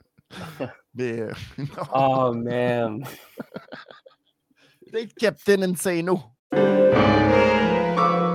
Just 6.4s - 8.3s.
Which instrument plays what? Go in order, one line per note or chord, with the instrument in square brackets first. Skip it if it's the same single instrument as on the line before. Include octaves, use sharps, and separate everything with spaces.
[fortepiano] D3 G3 [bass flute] C5
[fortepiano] C#2 G#2 [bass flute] A3 [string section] D5
[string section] G#4 A#4 C5
[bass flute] F3 [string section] B4
[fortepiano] C#6 D6 E6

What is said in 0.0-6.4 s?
Mais, oh, man. Peut-être Captain Insano.